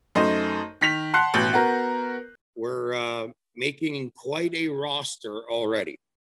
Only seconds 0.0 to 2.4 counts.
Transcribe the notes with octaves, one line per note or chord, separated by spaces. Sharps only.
F#2 A3 D#4 C5 D#5
D#3 B6 F7
F#5 A5 C6 F#6 C7
A1 B2 G6 F#7
B3 F#4 A#4